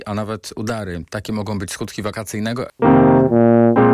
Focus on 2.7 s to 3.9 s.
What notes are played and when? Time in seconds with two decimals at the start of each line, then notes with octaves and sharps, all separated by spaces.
2.82 F2 C3 D#3 A#3
3.29 A#2
3.76 A#2 G#3 C4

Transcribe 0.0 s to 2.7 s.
a nawet udary. Takie mogą być skutki wakacyjnego